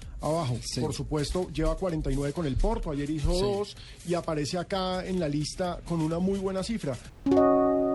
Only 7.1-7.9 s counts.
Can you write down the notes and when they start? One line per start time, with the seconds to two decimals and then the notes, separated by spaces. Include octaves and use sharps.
7.26 C#4
7.31 F#4
7.37 D#5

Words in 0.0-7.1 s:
abajo. Sí. Por supuesto, lleva 49 con el Porto, ayer hizo Sí. dos y aparece acá en la lista con una muy buena cifra.